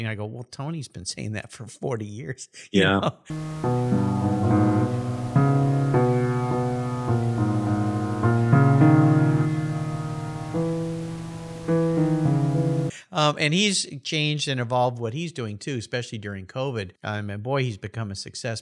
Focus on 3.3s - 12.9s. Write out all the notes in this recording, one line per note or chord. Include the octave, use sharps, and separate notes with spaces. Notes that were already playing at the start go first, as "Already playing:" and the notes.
Already playing: D#3
B2
G2
G#2
A#2
G#2
B2
C#3
B2
B2
A#2
G#2
G#2
A#2
C#3
D#3
E3
E3
D#3
C#3
E3